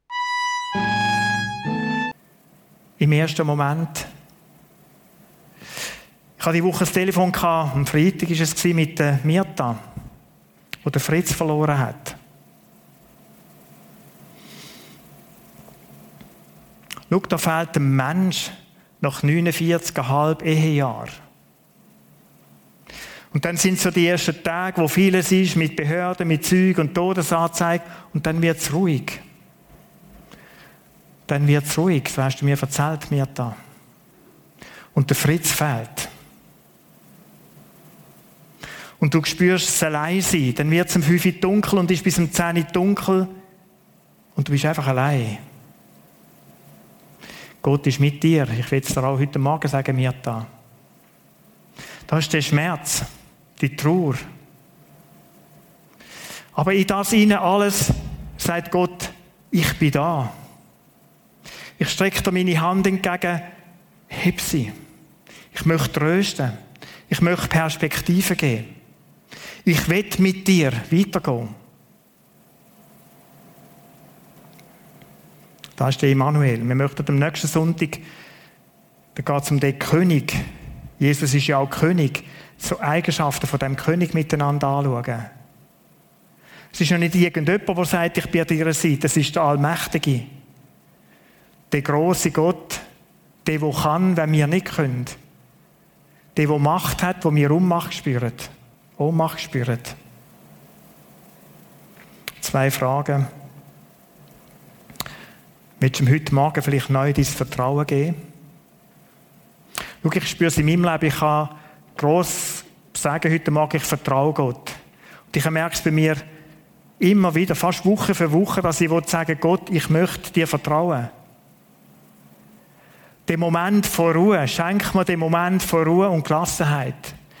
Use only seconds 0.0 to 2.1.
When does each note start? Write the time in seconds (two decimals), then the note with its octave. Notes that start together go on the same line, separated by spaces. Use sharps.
0.12 B5
0.75 C2 A2 G3 G#5
1.65 D#3 A3 B3 A5